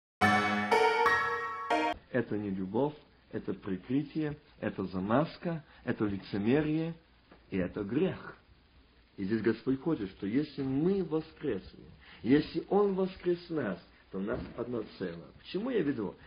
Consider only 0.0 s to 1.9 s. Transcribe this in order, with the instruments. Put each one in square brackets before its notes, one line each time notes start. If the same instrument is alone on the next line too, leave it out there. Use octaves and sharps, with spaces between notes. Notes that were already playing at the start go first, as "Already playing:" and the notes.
[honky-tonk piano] G#2 F#5 E6 A6
A4 A#4 F#5
C#6 E6 G#6 A#6
D#4 A#4 F5